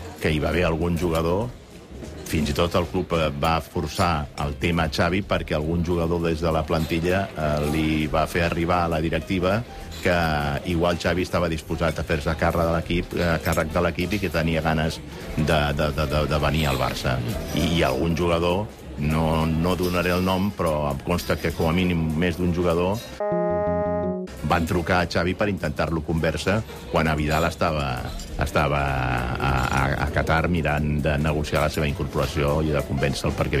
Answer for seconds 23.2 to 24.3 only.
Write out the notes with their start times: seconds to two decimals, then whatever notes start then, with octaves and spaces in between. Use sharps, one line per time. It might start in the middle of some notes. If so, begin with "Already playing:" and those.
Already playing: G#3
23.31 F3
23.50 F2
23.67 F2
23.85 F2
24.03 F#3